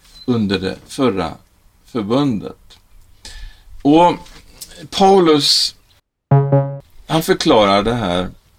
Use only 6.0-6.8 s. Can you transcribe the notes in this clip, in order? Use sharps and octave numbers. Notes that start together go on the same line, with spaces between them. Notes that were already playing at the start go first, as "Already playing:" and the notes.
C#3
C#3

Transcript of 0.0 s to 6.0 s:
under det förra förbundet. Och Paulus,